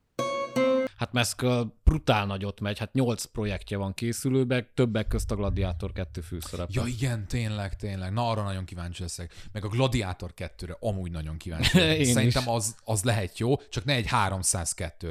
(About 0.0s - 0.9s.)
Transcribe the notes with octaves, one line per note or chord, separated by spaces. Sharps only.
C#5
C4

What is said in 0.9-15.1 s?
Hát Mescal brutál nagyot megy, hát nyolc projektje van készülőben, többek közt a Gladiátor 2 főszerepe. Ja igen, tényleg, tényleg. Na arra nagyon kíváncsi leszek. Meg a Gladiátor 2-re amúgy nagyon kíváncsi leszek. is. Szerintem az, az lehet jó, csak ne egy 302